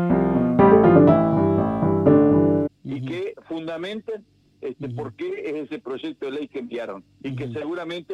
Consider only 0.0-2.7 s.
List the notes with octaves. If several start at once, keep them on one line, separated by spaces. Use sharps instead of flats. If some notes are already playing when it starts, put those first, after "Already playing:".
Already playing: F3 F4
C2
B2
A1 G3 G4
A3 A4
G2 E3 F3 F4
D3 D4
A1 E3 E4
G2 E3
A1
G2 E3
A1 D3 D4
G2 E3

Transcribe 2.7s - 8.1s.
y que fundamenten este, por qué es ese proyecto de ley que enviaron y que seguramente